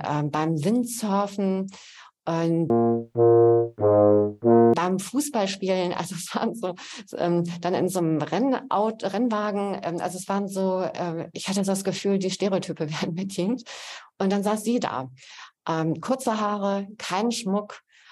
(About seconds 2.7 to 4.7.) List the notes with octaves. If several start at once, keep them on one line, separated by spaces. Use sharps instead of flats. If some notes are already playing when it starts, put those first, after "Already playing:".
Already playing: A#2
A#2
G#2
A#2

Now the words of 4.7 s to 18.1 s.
beim Fußballspielen, also es waren so, ähm, dann in so einem Rennaut, Rennwagen, ähm, also es waren so, äh, ich hatte das Gefühl, die Stereotype werden bedient. Und dann saß sie da. Ähm, kurze Haare, kein Schmuck,